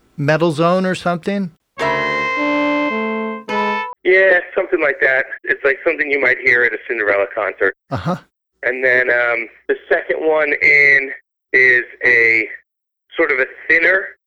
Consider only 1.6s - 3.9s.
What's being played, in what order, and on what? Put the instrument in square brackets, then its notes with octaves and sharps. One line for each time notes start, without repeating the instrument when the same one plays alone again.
[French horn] D2 [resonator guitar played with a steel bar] C#3 A#4 E5 [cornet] C5
[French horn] D4
A3
[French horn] G#3 [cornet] A4 [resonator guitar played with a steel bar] B4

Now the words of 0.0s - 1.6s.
metal zone or something.